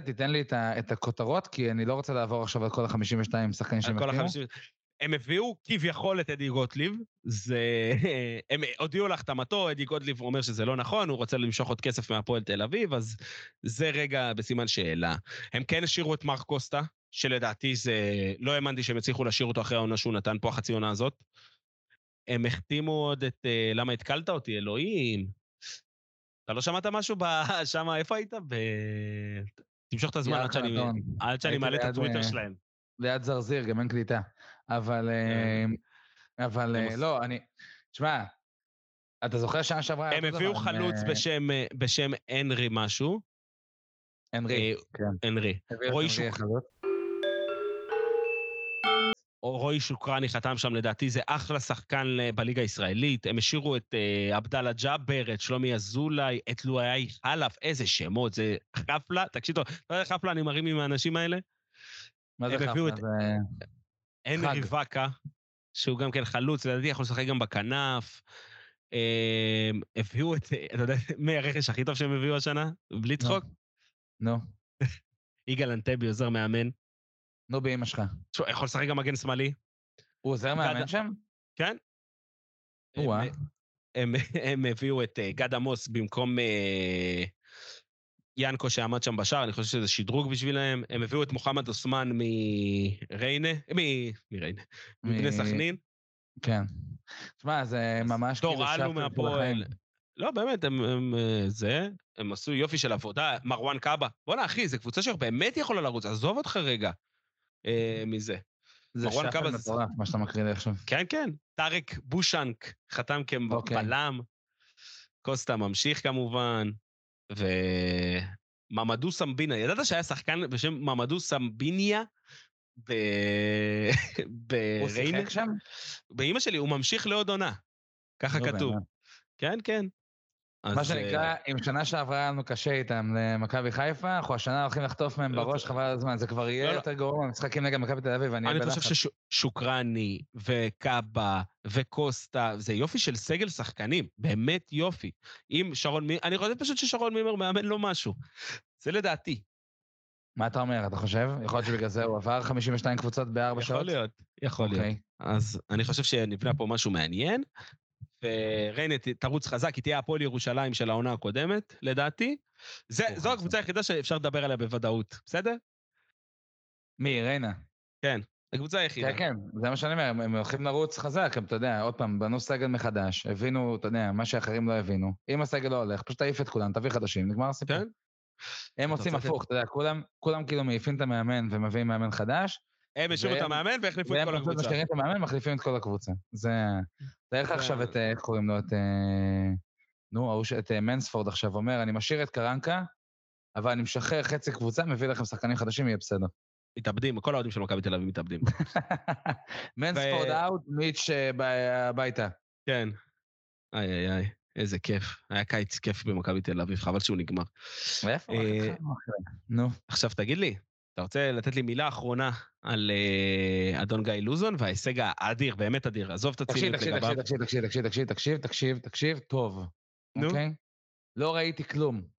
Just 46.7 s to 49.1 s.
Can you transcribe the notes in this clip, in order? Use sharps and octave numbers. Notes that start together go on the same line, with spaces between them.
F4 G4
D5
G#4
A4 A#4 G#5
E7
A3 A4 G5 D6 E6 C#7 G7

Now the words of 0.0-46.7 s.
תיתן לי את, ה, את הכותרות, כי אני לא רוצה לעבור עכשיו על כל ה-52 שחקנים שהם כל 52 הם הביאו כביכול את אדי גוטליב, זה... הם הודיעו להחתמתו, אדי גוטליב אומר שזה לא נכון, הוא רוצה למשוך עוד כסף מהפועל תל אביב, אז זה רגע בסימן שאלה. הם כן השאירו את מרק קוסטה, שלדעתי זה... לא האמנתי שהם הצליחו להשאיר אותו אחרי העונה שהוא נתן פה, החצי עונה הזאת. הם החתימו עוד את... אה, למה התקלת אותי, אלוהים? אתה לא שמעת משהו ב... שם, איפה היית? ב... תמשוך את הזמן עד שאני. עד שאני מעלה את הטוויטר אה, שלהם. ליד זרזיר, גם אין קליטה. אבל, אה, אבל אה, לא, אני, תשמע, אתה זוכר שנה שעברה... הם הביאו חלוץ אה, בשם, בשם הנרי משהו, הנרי, אה, כן. הנרי. את רועי שוק-